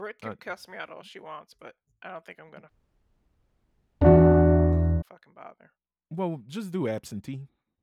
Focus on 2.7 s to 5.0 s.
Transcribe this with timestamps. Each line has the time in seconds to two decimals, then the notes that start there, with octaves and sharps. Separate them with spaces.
4.01 E2 E3 D4 F#4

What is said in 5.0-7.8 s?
fucking bother. Well, just do absentee